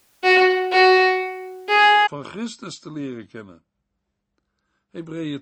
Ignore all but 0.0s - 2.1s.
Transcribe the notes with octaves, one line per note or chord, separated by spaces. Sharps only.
F#4
F#4
G#4